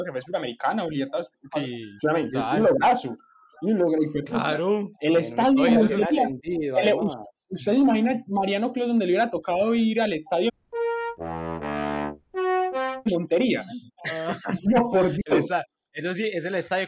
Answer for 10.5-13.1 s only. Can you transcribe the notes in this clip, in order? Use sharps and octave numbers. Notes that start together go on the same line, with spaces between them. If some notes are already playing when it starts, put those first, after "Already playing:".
A#4
E2
D2
F#4
C4